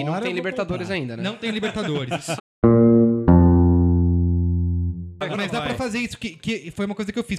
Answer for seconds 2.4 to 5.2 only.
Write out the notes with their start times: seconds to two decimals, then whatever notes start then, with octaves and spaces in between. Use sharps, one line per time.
2.64 A#2
3.28 F2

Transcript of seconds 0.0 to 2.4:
E não tem Libertadores comprar. ainda, né? Não tem Libertadores.